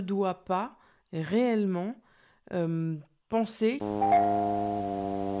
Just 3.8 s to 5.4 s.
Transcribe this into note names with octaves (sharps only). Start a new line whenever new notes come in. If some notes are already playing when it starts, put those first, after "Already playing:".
Already playing: G#2
G5
F5
G2